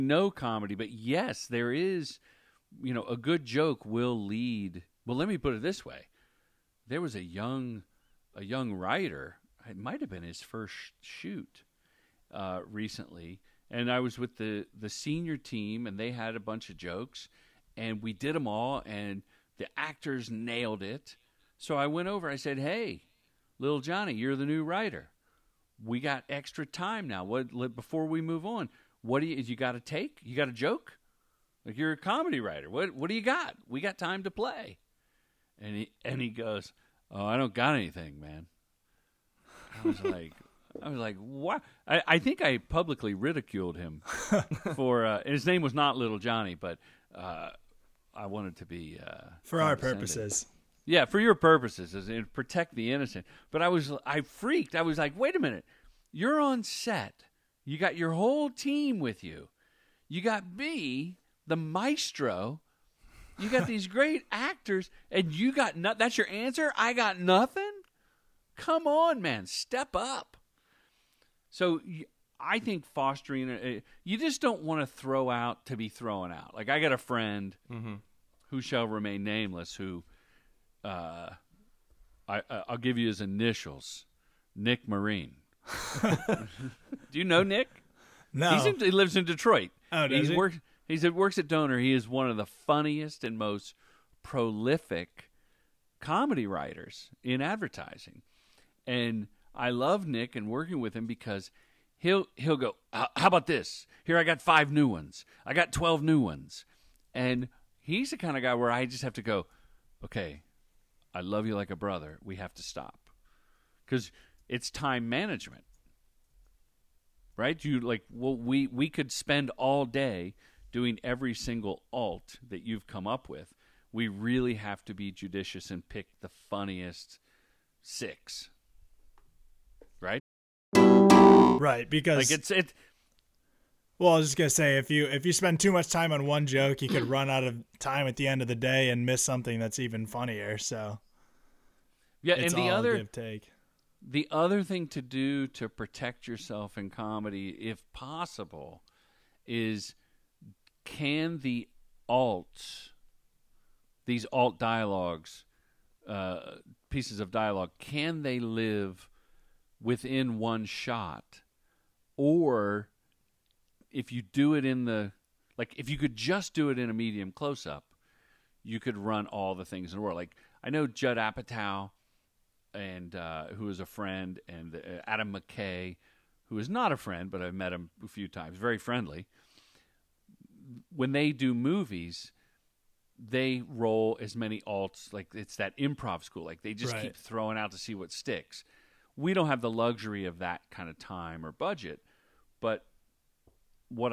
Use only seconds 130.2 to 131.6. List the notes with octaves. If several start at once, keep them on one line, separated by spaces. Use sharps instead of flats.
B2 G3 E4
B1 E4 G4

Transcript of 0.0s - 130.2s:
know comedy, but yes, there is. You know, a good joke will lead. Well, let me put it this way: there was a young, a young writer. It might have been his first shoot uh, recently, and I was with the the senior team, and they had a bunch of jokes, and we did them all, and the actors nailed it. So I went over. I said, "Hey, little Johnny, you're the new writer. We got extra time now. What before we move on? What do you you got to take? You got a joke? Like you're a comedy writer. What what do you got? We got time to play." And he and he goes, "Oh, I don't got anything, man." I was like, I was like, what? I, I think I publicly ridiculed him for. Uh, his name was not Little Johnny, but uh, I wanted to be uh, For our purposes. Yeah, for your purposes, as in protect the innocent. But I was, I freaked. I was like, wait a minute, you're on set. You got your whole team with you. You got me, the maestro. You got these great actors, and you got not. That's your answer. I got nothing. Come on, man, step up. So y- I think fostering, uh, you just don't want to throw out to be thrown out. Like I got a friend who shall remain nameless who uh, I, I- I'll give you his initials, Nick Marine. Do you know Nick? No. He's in, he lives in Detroit. Oh, does he's he? Works, he's at works at Doner. He is one of the funniest and most prolific comedy writers in advertising, and I love Nick and working with him because he'll he'll go. "How how about this? Here, I got five new ones. I got twelve new ones, and he's the kind of guy where I just have to go. Okay, I love you like a brother. We have to stop because it's time management right? You like well, we we could spend all day doing every single alt that you've come up with. We really have to be judicious and pick the funniest six. right?